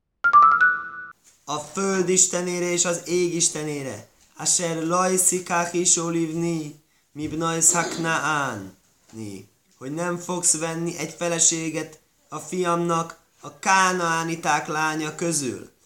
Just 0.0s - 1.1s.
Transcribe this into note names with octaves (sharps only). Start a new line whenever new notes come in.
F6
D6
E6
F6
F#6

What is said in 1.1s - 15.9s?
a föld istenére és az ég istenére, Asher lajszikák is olivni, mi bnajsz haknaán, hogy nem fogsz venni egy feleséget a fiamnak a kánaániták lánya közül,